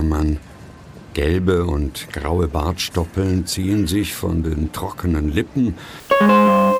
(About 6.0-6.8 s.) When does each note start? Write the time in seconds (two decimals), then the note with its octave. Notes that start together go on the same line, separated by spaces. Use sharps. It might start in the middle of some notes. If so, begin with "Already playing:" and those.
6.11 C#5
6.20 G#3
6.29 C5
6.46 G2